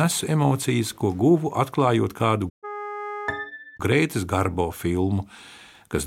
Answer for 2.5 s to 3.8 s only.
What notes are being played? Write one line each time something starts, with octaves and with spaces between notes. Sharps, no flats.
G#4
A6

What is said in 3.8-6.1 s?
Grētas Garbo filmu, kas